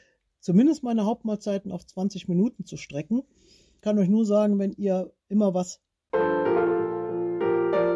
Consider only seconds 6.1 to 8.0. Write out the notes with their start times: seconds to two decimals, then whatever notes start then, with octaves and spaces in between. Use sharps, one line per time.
6.13 G2 F3 A4 C5
6.45 A#2 F3 G4 A#4
6.56 F4 A4
6.66 F4 A4
6.78 A#2 F3
7.09 A#2 F3
7.40 A#2 F3 G4 A#4
7.73 F3 A#4 D5